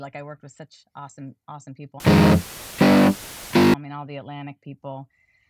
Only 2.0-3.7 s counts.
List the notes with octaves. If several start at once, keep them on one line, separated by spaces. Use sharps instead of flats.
F2 D#3 G#3
G3 B3 D4 G4
G3 B3 F4